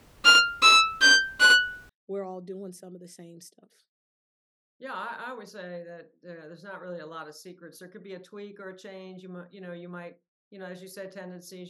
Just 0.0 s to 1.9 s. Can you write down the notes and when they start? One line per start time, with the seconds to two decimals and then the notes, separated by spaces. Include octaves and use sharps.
0.25 F6
0.63 E6
1.02 G6
1.40 F#6